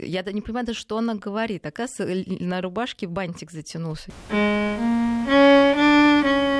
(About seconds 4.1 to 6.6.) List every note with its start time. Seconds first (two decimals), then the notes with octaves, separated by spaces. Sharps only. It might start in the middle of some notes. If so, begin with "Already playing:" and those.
4.31 G#3
4.79 A#3
5.28 C#4
5.76 D4
6.25 C#4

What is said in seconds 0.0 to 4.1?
Я не понимаю даже, что она говорит. Оказывается, на рубашке бантик затянулся.